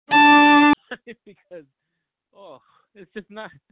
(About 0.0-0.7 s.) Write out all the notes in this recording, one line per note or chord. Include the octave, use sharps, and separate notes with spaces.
D4 A5